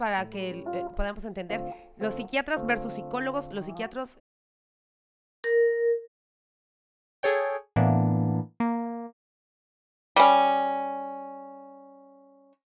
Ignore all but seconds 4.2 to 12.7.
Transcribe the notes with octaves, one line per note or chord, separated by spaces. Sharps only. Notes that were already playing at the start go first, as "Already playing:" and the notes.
A#4
G#4 A4 C#5 G5
A2 E3 A#3 B3 D4
A#3
G3 C#4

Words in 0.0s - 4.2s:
para que eh, podamos entender, los psiquiatras versus psicólogos, los psiquiatras